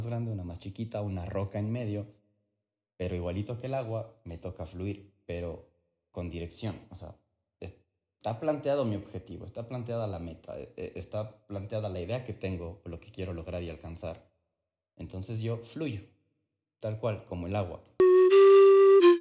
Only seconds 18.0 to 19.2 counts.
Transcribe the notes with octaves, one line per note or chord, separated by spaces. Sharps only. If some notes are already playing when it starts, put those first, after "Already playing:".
Already playing: F#4
G4
F4